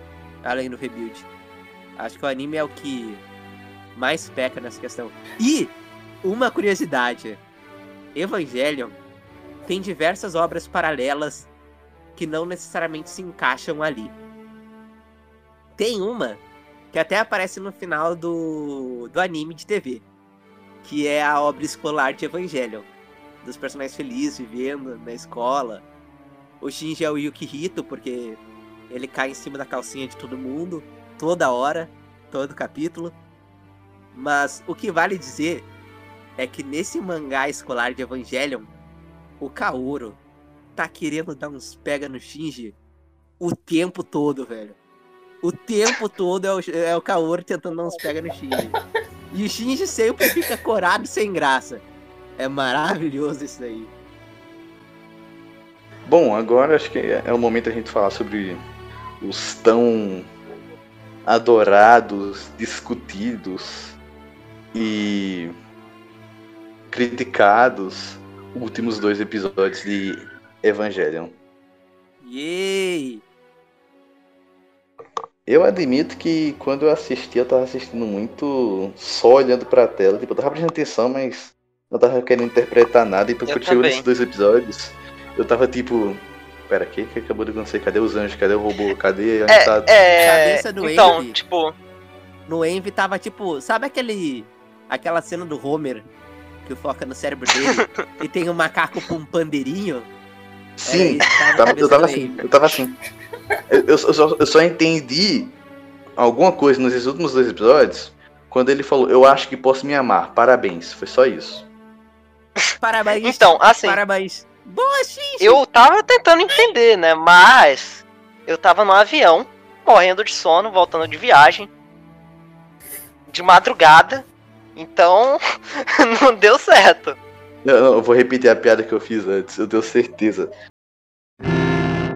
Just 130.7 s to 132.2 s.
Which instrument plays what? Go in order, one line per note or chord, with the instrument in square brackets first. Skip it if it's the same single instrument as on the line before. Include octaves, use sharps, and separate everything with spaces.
[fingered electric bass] D1 E3 [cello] C3 F4